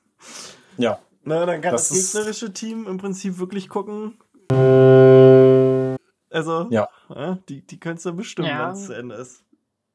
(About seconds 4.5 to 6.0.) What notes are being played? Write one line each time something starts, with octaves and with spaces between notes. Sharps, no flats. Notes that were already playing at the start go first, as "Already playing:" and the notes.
Already playing: C3